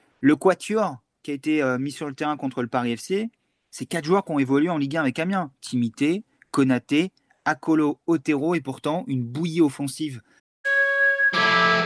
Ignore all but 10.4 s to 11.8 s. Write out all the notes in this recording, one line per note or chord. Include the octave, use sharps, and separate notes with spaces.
C#5 G#6
F3 A3 E4 D6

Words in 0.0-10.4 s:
Le Quatuor, qui a été euh, mis sur le terrain contre le Paris FC, c'est quatre joueurs qui ont évolué en Ligue 1 avec Amiens. Timité, Konaté, Akolo, Otero et pourtant une bouillie offensive